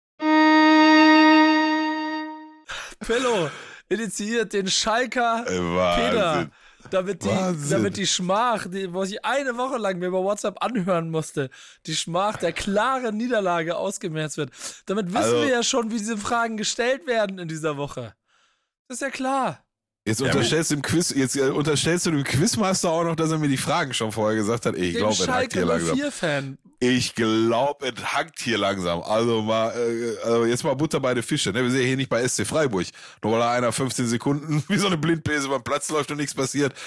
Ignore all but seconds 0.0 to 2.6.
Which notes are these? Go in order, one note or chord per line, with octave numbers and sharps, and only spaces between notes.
D#4 A#5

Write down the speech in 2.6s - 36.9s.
Pillow initiiert den Schalker Ey, Wahnsinn. Peter. Damit die, Wahnsinn. damit die Schmach, die, was ich eine Woche lang mir über WhatsApp anhören musste, die Schmach der klaren Niederlage ausgemerzt wird. Damit wissen Also- wir ja schon, wie diese Fragen gestellt werden in dieser Woche. Das ist ja klar. Jetzt Ja, unterstellst du dem Quiz, jetzt äh, unterstellst du dem Quizmaster auch noch, dass er mir die Fragen schon vorher gesagt hat. Ich glaube, er hackt hier langsam. 04-Fan. Ich glaube, es hackt hier langsam. Also mal, äh, also jetzt mal Butter bei den Fische. Ne? Wir sind ja hier nicht bei SC Freiburg. Nur weil da einer 15 Sekunden wie so eine Blindbese beim Platz läuft und nichts passiert,